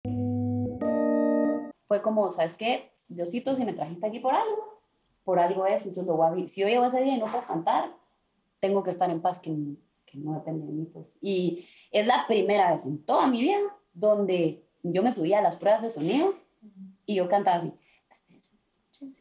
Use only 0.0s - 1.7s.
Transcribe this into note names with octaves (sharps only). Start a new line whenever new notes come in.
G#2 B3
A#3 D4 D#5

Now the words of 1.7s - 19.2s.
Fue como, ¿sabes qué? Diosito, si me trajiste aquí por algo, por algo es, entonces lo voy a vi- Si yo llego ese día y no puedo cantar, tengo que estar en paz, que, que no depende de mí, pues. Y es la primera vez en toda mi vida donde yo me subía a las pruebas de sonido y yo cantaba así.